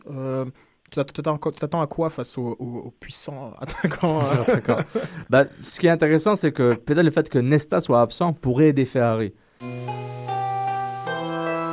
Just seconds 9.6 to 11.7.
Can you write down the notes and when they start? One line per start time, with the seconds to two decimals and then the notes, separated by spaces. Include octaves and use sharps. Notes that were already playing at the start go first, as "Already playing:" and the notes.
Already playing: B2 F4
9.88 G#4
10.28 G4
10.67 G4
11.07 E3 C5
11.46 E5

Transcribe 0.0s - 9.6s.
Euh, tu t'att- tu t'attends à quoi face au, au- au puissant attaquant euh, D'accord. bah, ce qui est intéressant, c'est que peut-être le fait que Nesta soit absent pourrait aider Ferrari.